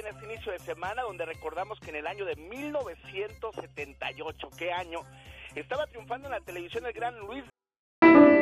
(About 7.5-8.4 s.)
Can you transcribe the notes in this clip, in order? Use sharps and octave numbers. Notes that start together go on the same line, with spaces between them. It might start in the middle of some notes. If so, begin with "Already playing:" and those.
E4
D4